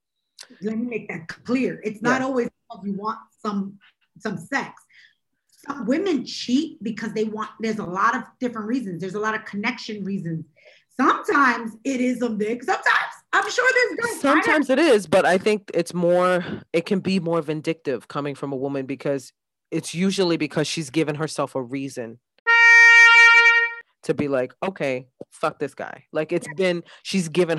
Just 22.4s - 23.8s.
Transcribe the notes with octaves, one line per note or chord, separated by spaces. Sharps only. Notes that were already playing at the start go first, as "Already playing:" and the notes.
A#4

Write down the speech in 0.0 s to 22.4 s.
let me make that clear it's not always you want some some sex. Some women cheat because they want. There's a lot of different reasons. There's a lot of connection reasons. Sometimes it is a mix. Sometimes I'm sure there's. Sometimes it is, but I think it's more. It can be more vindictive coming from a woman because it's usually because she's given herself a reason